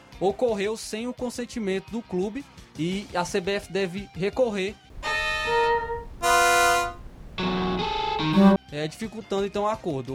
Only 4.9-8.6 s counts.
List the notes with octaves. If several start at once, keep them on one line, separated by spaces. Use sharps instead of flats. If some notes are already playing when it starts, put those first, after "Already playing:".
A4 D#5
A#4
B3 F4
E2 F#3
G#4 A4
D#3
F#3 G3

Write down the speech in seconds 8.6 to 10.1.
eh, dificultando então o acordo.